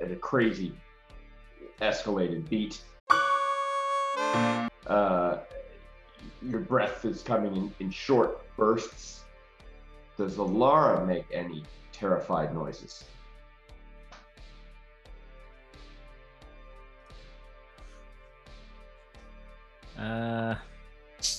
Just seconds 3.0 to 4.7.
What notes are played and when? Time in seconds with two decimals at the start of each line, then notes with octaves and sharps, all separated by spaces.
3.10 C#5 C#6 D6 F#6
4.16 A3 D4 C5
4.33 A#2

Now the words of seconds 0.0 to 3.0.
at, a crazy escalated beat.